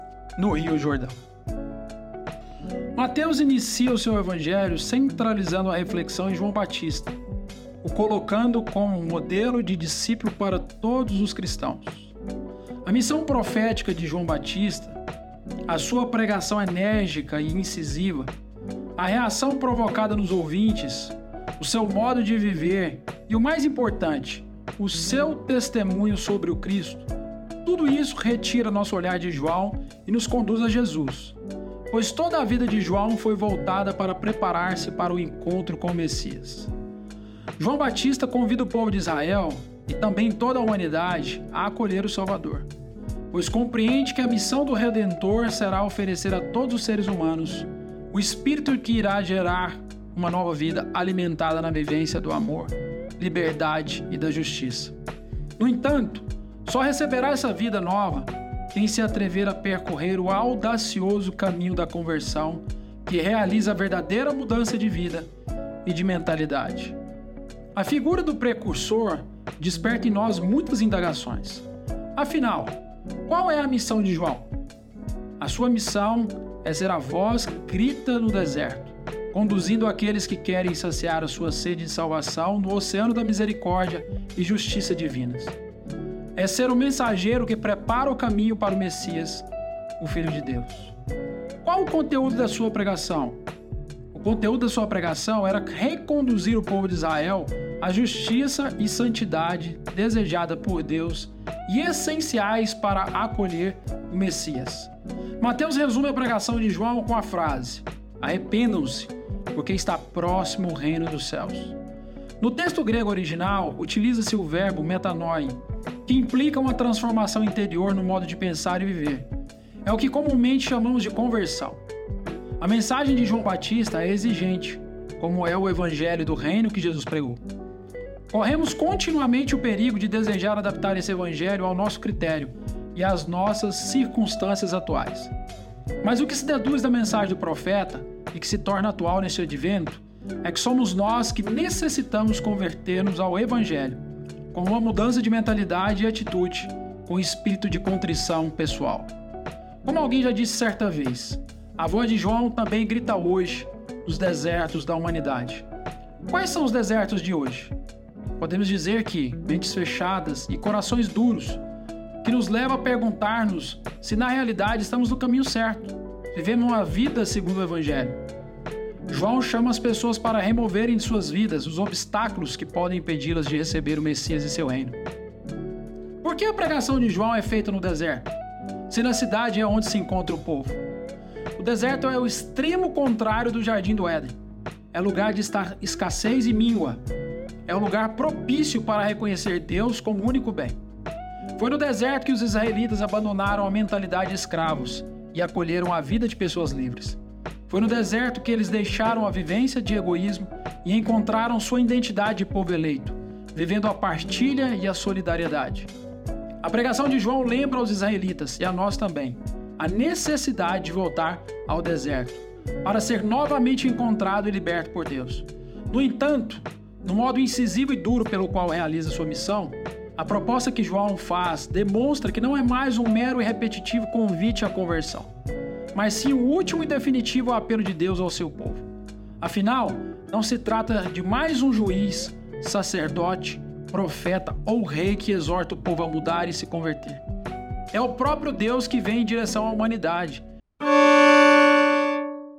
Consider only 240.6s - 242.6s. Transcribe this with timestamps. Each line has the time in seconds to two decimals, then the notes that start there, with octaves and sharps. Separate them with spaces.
240.85 D4 C#5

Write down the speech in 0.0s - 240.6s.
no Rio Jordão. Mateus inicia o seu evangelho centralizando a reflexão em João Batista, o colocando como modelo de discípulo para todos os cristãos. A missão profética de João Batista, a sua pregação enérgica e incisiva, a reação provocada nos ouvintes, o seu modo de viver e o mais importante, o seu testemunho sobre o Cristo, tudo isso retira nosso olhar de João e nos conduz a Jesus, pois toda a vida de João foi voltada para preparar-se para o encontro com o Messias. João Batista convida o povo de Israel e também toda a humanidade a acolher o Salvador pois compreende que a missão do Redentor será oferecer a todos os seres humanos o Espírito que irá gerar uma nova vida alimentada na vivência do amor, liberdade e da justiça. No entanto, só receberá essa vida nova quem se atrever a percorrer o audacioso caminho da conversão que realiza a verdadeira mudança de vida e de mentalidade. A figura do precursor desperta em nós muitas indagações. Afinal, qual é a missão de João? A sua missão é ser a voz que grita no deserto, conduzindo aqueles que querem saciar a sua sede de salvação no oceano da misericórdia e justiça divinas. É ser o mensageiro que prepara o caminho para o Messias, o Filho de Deus. Qual o conteúdo da sua pregação? O conteúdo da sua pregação era reconduzir o povo de Israel à justiça e santidade desejada por Deus e essenciais para acolher o Messias. Mateus resume a pregação de João com a frase: Arrependam-se, porque está próximo o reino dos céus. No texto grego original, utiliza-se o verbo metanoi, que implica uma transformação interior no modo de pensar e viver. É o que comumente chamamos de conversão. A mensagem de João Batista é exigente, como é o evangelho do reino que Jesus pregou. Corremos continuamente o perigo de desejar adaptar esse evangelho ao nosso critério e às nossas circunstâncias atuais. Mas o que se deduz da mensagem do profeta e que se torna atual neste advento é que somos nós que necessitamos converter-nos ao evangelho, com uma mudança de mentalidade e atitude, com espírito de contrição pessoal. Como alguém já disse certa vez, a voz de João também grita hoje nos desertos da humanidade. Quais são os desertos de hoje? Podemos dizer que mentes fechadas e corações duros, que nos leva a perguntar-nos se na realidade estamos no caminho certo, vivemos uma vida segundo o Evangelho. João chama as pessoas para removerem de suas vidas os obstáculos que podem impedi-las de receber o Messias e seu reino. Por que a pregação de João é feita no deserto, se na cidade é onde se encontra o povo? O deserto é o extremo contrário do jardim do Éden. É lugar de escassez e míngua, é um lugar propício para reconhecer Deus como único bem. Foi no deserto que os israelitas abandonaram a mentalidade de escravos e acolheram a vida de pessoas livres. Foi no deserto que eles deixaram a vivência de egoísmo e encontraram sua identidade de povo eleito, vivendo a partilha e a solidariedade. A pregação de João lembra aos israelitas e a nós também a necessidade de voltar ao deserto, para ser novamente encontrado e liberto por Deus. No entanto, no modo incisivo e duro pelo qual realiza sua missão, a proposta que João faz demonstra que não é mais um mero e repetitivo convite à conversão, mas sim o último e definitivo apelo de Deus ao seu povo. Afinal, não se trata de mais um juiz, sacerdote, profeta ou rei que exorta o povo a mudar e se converter. É o próprio Deus que vem em direção à humanidade,